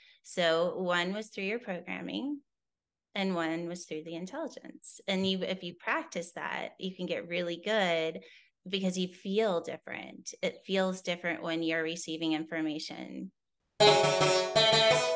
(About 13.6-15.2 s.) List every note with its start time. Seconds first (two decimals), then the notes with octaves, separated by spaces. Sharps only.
13.80 G#3
13.86 F#3
14.03 F#3
14.21 F#3
14.56 A3
14.72 A3
14.91 B3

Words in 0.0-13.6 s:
So one was through your programming and one was through the intelligence. And you if you practice that, you can get really good because you feel different. It feels different when you're receiving information